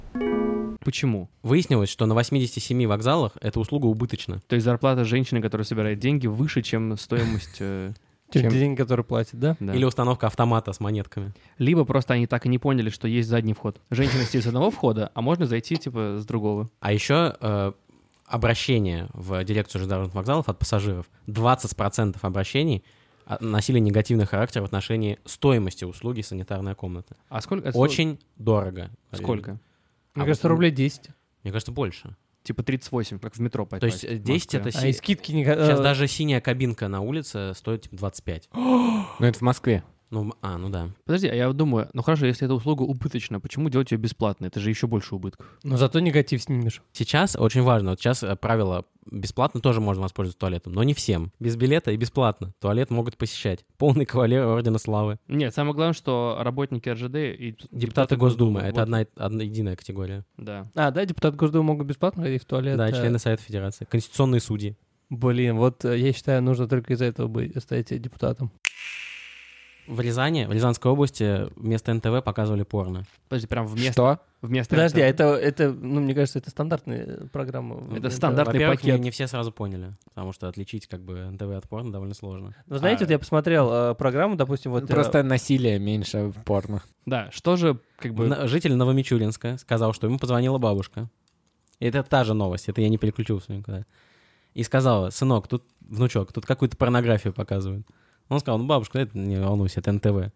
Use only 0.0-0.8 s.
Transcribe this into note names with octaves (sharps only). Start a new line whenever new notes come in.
B3
G#4
F4
A3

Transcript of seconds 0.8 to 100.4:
Почему? Выяснилось, что на 87 вокзалах эта услуга убыточна. То есть зарплата женщины, которая собирает деньги, выше, чем стоимость... Чем- деньги, которые платят, да? да. Или установка автомата с монетками. Либо просто они так и не поняли, что есть задний вход. Женщина сидит с одного входа, а можно зайти, типа, с другого. А еще э, обращение в дирекцию железнодорожных вокзалов от пассажиров. 20% обращений а, носили негативный характер в отношении стоимости услуги санитарная комната. А сколько? Очень дорого. Сколько? Мне А кажется, вот- рублей 10. Мне кажется, больше. Типа 38, как в метро То есть э, в 10 это... Москве. А и си- скидки не... Сейчас э, даже синяя кабинка на улице стоит типа 25. Ну, это в Москве. Ну, а, ну да. Подожди, а я думаю, ну хорошо, если эта услуга убыточна, почему делать ее бесплатно? Это же еще больше убытков. Но зато негатив снимешь. Сейчас очень важно, вот сейчас э, правило бесплатно тоже можно воспользоваться туалетом, но не всем. Без билета и бесплатно. Туалет могут посещать. Полный кавалер Ордена Славы. Нет, самое главное, что работники РЖД и Депутаты Госдумы. Это вот, одна, одна единая категория. Да. А, да, депутат Госдумы могут бесплатно ходить в туалет. да, э, члены Совета Федерации. Конституционные судьи. Блин, вот э, я считаю, нужно только из-за этого быть, стать депутатом. В Рязани, в Рязанской области вместо НТВ показывали порно. Подожди, прям вместо... Что? Вместо Подожди, а это, это, ну, мне кажется, это стандартная программа. Это Это- стандарт. Стандартный Во-первых, не, пакет. не все сразу поняли, потому что отличить как бы НТВ от порно довольно сложно. Вы знаете, А. вот я посмотрел э, программу, допустим, вот... э, Просто насилие меньше в порно. Да, что же, как бы... На- Житель Новомичуринска сказал, что ему позвонила бабушка. И это та же новость, это я не переключился никуда. И сказала, сынок, тут, внучок, тут какую-то порнографию показывают. Он сказал, ну, бабушка, это не волнуйся, это НТВ.